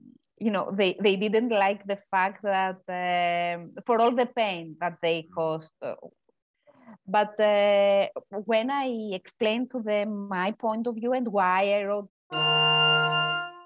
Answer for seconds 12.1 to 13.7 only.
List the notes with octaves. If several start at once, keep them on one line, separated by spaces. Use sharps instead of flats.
D#3 F4 F6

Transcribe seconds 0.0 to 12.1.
you know, they, they didn't like the fact that um, for all the pain that they mm. caused. Uh, but uh, when I explained to them my point of view and why I wrote